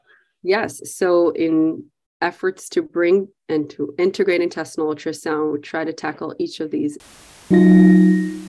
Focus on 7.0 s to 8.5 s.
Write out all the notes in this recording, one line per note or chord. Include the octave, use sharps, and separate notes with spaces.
F#3 D#4 F4 A#6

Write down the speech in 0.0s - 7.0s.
Yes. So, in efforts to bring and to integrate intestinal ultrasound, we try to tackle each of these